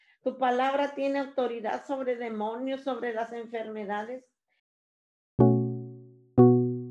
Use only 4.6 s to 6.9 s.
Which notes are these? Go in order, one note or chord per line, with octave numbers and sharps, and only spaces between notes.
B2 A3 C#4 F#4
B2 B3 F#4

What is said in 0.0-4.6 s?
Tu palabra tiene autoridad sobre demonios, sobre las enfermedades,